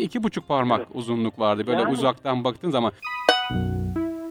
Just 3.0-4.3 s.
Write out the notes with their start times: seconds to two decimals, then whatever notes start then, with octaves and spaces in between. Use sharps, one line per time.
3.02 B5 D#6 D#7
3.29 F#5
3.50 B1 F#2
3.96 E4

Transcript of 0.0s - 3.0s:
İki buçuk parmak Evet. uzunluk vardı. Böyle Yani. uzaktan baktığın zaman.